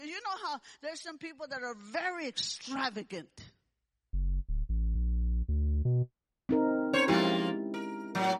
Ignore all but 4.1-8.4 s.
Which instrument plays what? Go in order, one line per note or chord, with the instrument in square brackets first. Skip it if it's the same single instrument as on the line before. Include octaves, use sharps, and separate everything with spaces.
[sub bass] F#1
D1
A1
A#1
D2
B2
[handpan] C4 D#4 A#4
[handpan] C#4 [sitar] C5 C#5
[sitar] F3 A#3 F4 [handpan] G#3 E4 G4
[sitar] A#4
A2 F#3